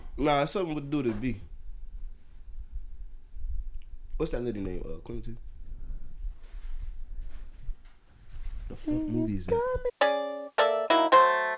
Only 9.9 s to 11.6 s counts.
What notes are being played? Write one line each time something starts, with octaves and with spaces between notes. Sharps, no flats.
C#4 G#4 D5
A#3 A4 D5 E5
F#3 A#3 D#4 E4
F#3 A3 C5